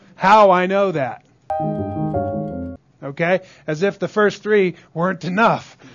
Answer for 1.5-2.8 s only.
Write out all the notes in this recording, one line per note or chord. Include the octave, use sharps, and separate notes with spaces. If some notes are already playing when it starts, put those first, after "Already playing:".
Already playing: D#5 G5
D#3 G#3
G2
D#3 G#3
G2 C#5 F5
D#3 G#3
F2